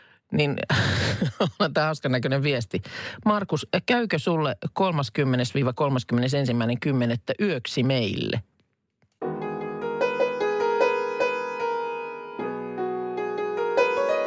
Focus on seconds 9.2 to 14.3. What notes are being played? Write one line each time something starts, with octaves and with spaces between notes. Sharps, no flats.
E2 D#3 G#3 B3 F#4
G#4
G#4
A#4
B4
B4
G#4
A#4
B4
B4
A#4
B2 F#3 B3 G#4
F#4
G#4
G#4
A#4
B4
C#5
D#5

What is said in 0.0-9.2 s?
Niin on tämä hauskan näköinen viesti. Markus, käykö sulle 30-31.10. yöksi meille?